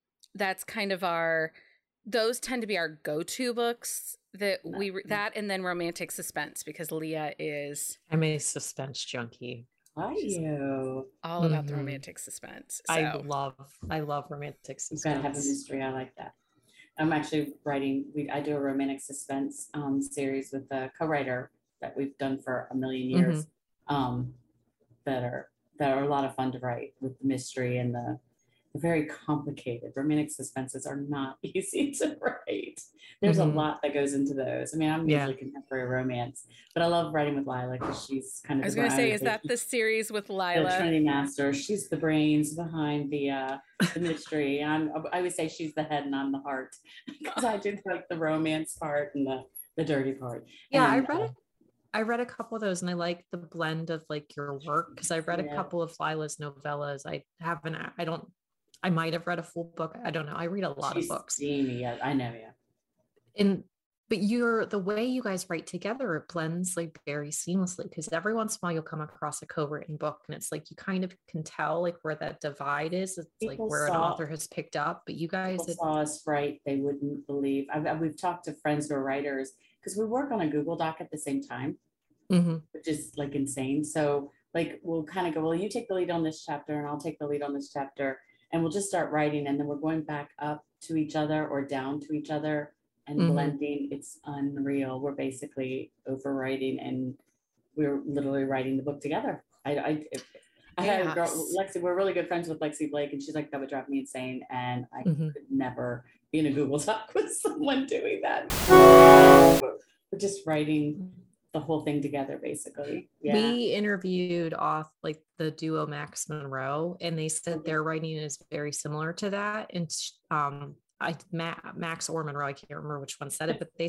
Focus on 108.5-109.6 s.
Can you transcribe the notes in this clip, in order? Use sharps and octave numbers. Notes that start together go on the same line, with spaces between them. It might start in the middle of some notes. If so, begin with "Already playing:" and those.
C#3 E3 F#4